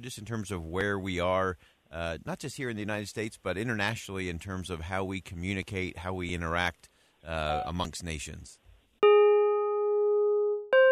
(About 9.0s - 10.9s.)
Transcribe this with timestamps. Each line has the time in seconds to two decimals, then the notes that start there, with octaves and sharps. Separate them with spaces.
9.03 G#4
10.73 C5